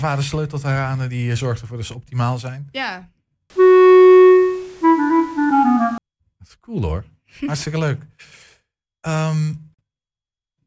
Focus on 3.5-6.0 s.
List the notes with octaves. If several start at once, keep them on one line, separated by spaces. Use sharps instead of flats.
F#4
E4
D4
E4
D4
C#4
B3
A#3